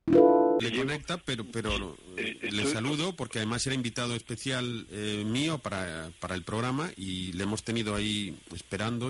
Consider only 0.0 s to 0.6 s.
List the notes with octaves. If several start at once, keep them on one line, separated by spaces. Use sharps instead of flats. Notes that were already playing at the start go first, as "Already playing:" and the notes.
D4 E4 F4 A4 B4